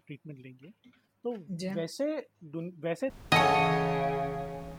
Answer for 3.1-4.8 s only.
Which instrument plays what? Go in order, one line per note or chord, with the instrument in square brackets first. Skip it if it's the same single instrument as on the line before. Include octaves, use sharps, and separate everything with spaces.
[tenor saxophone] C#3 [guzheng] E3 A4 C#5 [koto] D#5 [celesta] F#5 A5 C#7